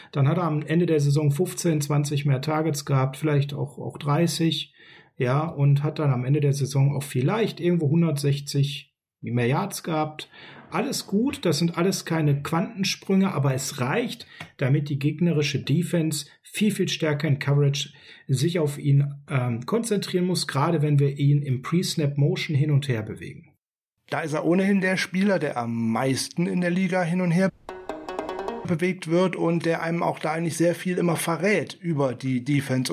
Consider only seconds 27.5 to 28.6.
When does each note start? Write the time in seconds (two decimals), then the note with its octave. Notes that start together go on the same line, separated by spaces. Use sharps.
27.69 F#3
27.89 D#3
28.09 F#3
28.19 D#3
28.29 F#3
28.39 G3
28.48 A#3